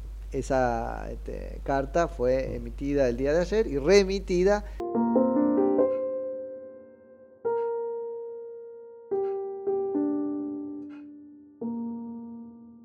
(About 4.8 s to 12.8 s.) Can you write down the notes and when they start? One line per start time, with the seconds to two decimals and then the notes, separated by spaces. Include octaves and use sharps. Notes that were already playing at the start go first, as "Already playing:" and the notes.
Already playing: F4 G4 A#4
4.95 A#3
5.15 C4
5.36 D4
5.57 G4
5.78 C5
7.45 A#4
9.11 G4
9.67 G4
9.94 D4
11.61 A#3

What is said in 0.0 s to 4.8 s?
esa este, carta fue emitida el día de ayer y remitida